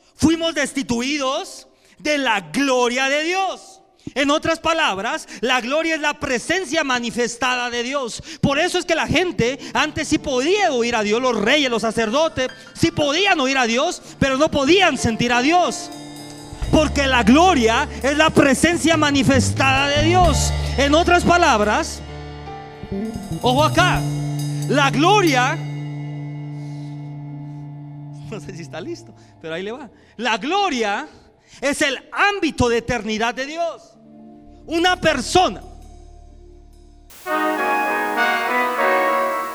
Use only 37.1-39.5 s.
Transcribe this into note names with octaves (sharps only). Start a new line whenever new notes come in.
G#3 D#4 F#4 D#5
A#3 C#4 F#4 G#5
G#3 B3 D#4
A#3 D#4 F#4 F#5
B3 E4 B4
A#3 D#4 F#4 C#5
A#3 E4